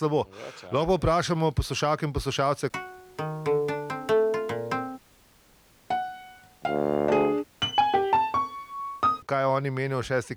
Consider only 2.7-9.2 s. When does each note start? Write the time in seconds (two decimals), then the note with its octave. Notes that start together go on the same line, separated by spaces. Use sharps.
2.74 F#4
3.19 D#3
3.46 D3
3.68 D4
3.90 C4
4.09 A3
4.34 F4
4.49 A#2
4.71 C4
5.90 F#5
6.65 D2 F5
7.08 D4 G#4
7.62 F#7
7.78 G#5
7.94 G4
8.13 A5
8.34 C#6
9.03 D#6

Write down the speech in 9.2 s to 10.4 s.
kaj oni menijo o šesti